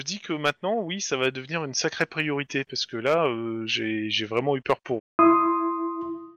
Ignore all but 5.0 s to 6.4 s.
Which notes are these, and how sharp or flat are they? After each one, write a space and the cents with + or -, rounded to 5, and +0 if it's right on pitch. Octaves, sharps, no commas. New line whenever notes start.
E4 +15 C6 +0 D#6 +0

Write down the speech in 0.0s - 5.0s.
dis que maintenant, oui, ça va devenir une sacrée priorité parce que là, euh, j'ai vraiment eu peur pour